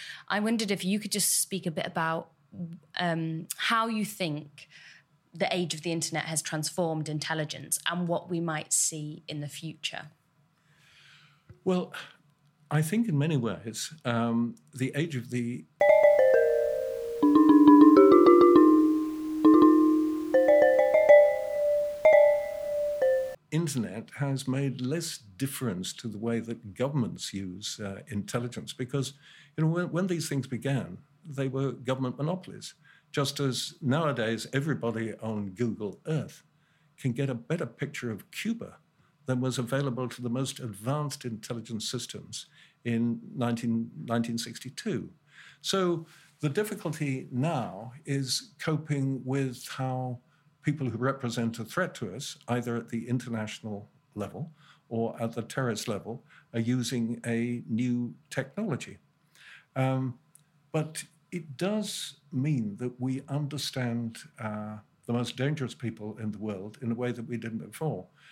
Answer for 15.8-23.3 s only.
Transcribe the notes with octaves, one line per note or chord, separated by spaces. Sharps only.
D5
D#5
D5
C5
A#4
D4
D#4
D4
D4
D#4
G4
F4
F4
F4
D#4
D#4
F4
D#4
C5
D5
C5
D5
D#5
D5
D#5
D5
C5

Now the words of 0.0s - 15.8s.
I wondered if you could just speak a bit about um, how you think the age of the internet has transformed intelligence and what we might see in the future. Well, I think in many ways, um, the age of the